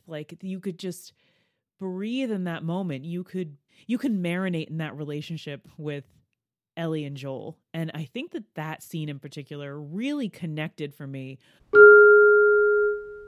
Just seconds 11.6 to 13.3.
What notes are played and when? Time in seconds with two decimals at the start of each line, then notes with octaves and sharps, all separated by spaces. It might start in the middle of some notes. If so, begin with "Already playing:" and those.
11.73 G#4 F6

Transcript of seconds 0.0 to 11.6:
Like you could just breathe in that moment. You could you can marinate in that relationship with Ellie and Joel. And I think that that scene in particular really connected for me